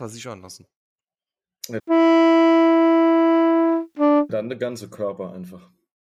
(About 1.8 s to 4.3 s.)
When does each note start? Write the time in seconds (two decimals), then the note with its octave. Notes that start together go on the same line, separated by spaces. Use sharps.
1.90 E4
3.99 D4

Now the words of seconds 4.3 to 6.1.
dann der ganze Körper einfach.